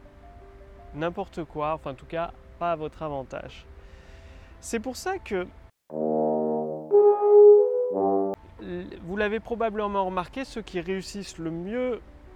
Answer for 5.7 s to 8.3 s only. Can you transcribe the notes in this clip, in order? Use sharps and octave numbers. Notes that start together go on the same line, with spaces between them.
D#2
G#4
B4
G2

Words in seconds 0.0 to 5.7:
n'importe quoi, enfin en tout cas pas à votre avantage. C'est pour ça que